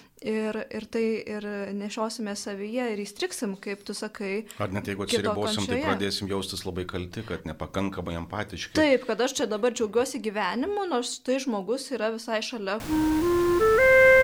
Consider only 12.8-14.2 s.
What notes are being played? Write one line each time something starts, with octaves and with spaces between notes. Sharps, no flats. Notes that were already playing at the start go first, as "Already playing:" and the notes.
D#4
F4
A4
C5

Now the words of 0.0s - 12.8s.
Ir, ir tai ir nešiosime savyje ir įstriksim, kaip tu sakai. Ar net jeigu atsiribosim, tai pradėsim jaustis labai kalti, kad nepakankamai empatiški. Taip, kad aš čia dabar džiaugiuosi gyvenimu, nors tai žmogus yra visai šalia,